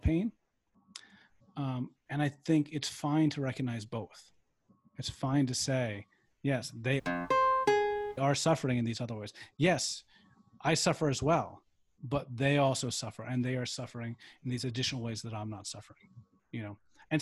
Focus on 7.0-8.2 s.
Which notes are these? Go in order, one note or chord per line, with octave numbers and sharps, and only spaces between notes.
F2
C5
G#4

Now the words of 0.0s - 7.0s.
pain. Um, and I think it's fine to recognize both. It's fine to say, yes, they